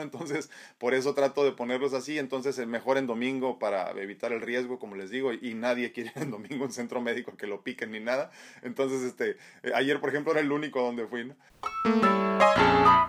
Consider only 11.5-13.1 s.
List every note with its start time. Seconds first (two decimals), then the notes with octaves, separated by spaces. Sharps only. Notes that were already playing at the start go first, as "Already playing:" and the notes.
11.63 C#6 E6
11.85 A3 A#3
12.02 G3 E4 A4 C#5 E6
12.40 C#5 D#5 G#5 C6
12.56 A#1 F2 C#4 E4 G#4 A5
12.85 E5 B5 D#6